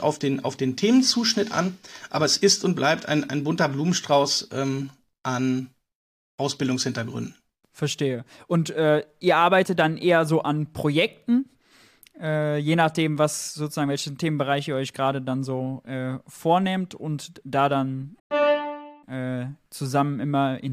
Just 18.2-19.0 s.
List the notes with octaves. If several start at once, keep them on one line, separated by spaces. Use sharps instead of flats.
D4